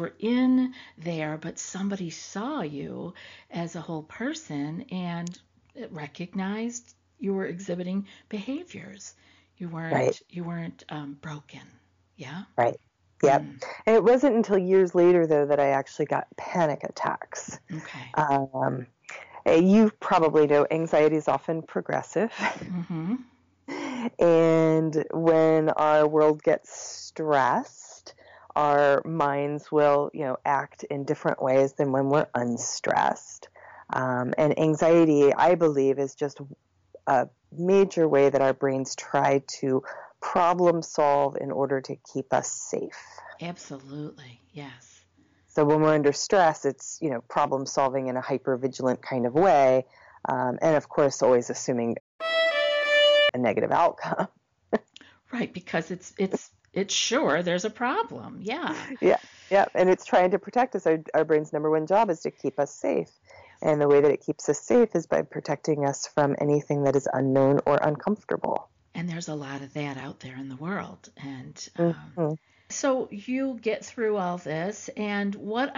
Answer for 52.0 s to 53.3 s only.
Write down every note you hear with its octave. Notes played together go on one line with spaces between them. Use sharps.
E5
D5
D5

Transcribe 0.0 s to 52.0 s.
were in there, but somebody saw you as a whole person and recognized you were exhibiting behaviors. You weren't Right. you weren't um, broken. Yeah. Right. Yep. Mm. And it wasn't until years later, though, that I actually got panic attacks. Okay. Um, you probably know anxiety is often progressive. Mm-hmm. And when our world gets stressed, our minds will, you know, act in different ways than when we're unstressed. Um, and anxiety, I believe, is just a major way that our brains try to problem solve in order to keep us safe. Absolutely. Yes. So when we're under stress, it's you know problem solving in a hyper vigilant kind of way, um, and of course always assuming